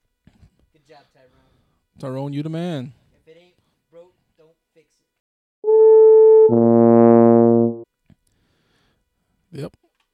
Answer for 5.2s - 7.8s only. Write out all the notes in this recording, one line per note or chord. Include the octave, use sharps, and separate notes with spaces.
A4
A#2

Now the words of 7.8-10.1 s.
it. Yep.